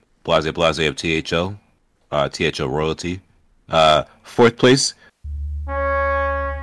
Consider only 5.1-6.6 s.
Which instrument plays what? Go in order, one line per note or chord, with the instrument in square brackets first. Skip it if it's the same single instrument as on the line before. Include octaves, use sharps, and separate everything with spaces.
[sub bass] D2
[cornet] C#4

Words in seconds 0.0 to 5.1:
Blase Blase of THO, uh, THO royalty. Uh, fourth place,